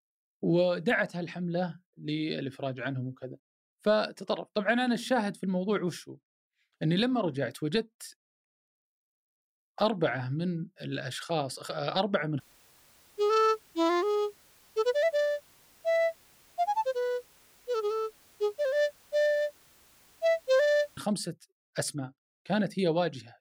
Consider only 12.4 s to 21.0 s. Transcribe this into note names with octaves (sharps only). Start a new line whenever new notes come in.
G#4
A4
E4
F4
G#4
A4
B4
D5
E5
D5
E5
F5
G#5
A5
C5
B4
B4
A4
G#4
A4
G#4
D5
C5
D5
D5
E5
C5
D5